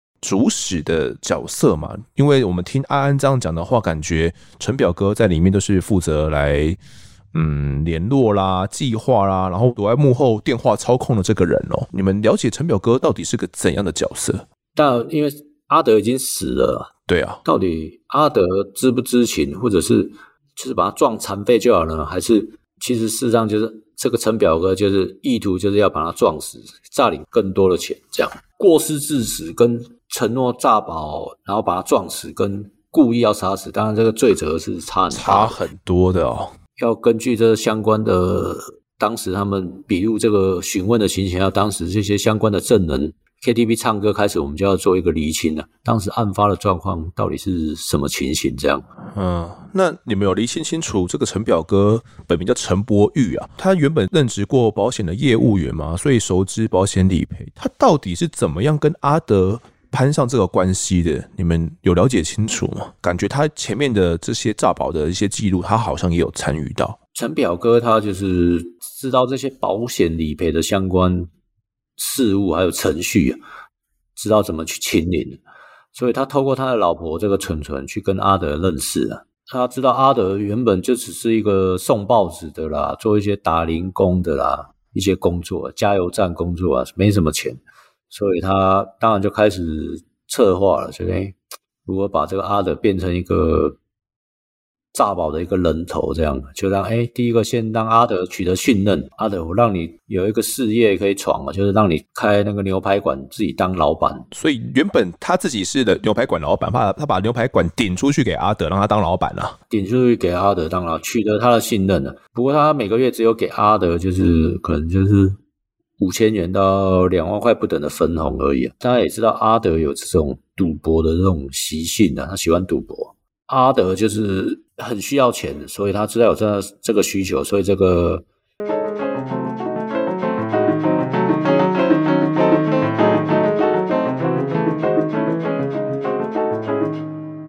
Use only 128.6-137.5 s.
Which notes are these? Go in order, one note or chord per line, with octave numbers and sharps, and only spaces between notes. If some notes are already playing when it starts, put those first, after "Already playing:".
Already playing: G#3
D#4 A4 C#5
G#3
C#4 G#4 C5
C3
F#3 A3 C4
A3
F#4
D#4
A3
C#4 E4 C5
F#3
A3 C4
A2
G#3 D#4 F#4
D#3
F#3 C4 D#4
C3
F#3 A3
D#3
F#3 C#4 G#4 C#5
F#3
C#4 E4 C5
D#3
F#3 C#4
D#3
F#3 C4 D#4 A4
D#3
A3 C4
A2
F#3 A3 D#4 G#4
D#3
F#3 A3 D#4
G#3
D#4 F#4 A4
F#3
A3 C4 D#4
C3
E3 C4 F#4
C#3
E3 A3
D#3
G#3 D#4 F#4 C5
D#3
A3 C#4 E4
E3
G#3 C#4 G#4
C#3
G#3 D#4
C#3
G#3 C4 F#4 C5
A3
D#4 F#4 A4
A2
G#3 C#4 E4 G#4
D#3